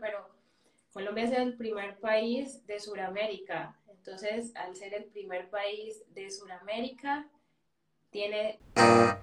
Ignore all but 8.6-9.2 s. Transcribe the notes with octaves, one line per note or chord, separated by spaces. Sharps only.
G2 A#2 D#3 G3 C4 D#4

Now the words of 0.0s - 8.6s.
pero Colombia es el primer país de Sudamérica. Entonces, al ser el primer país de Sudamérica, tiene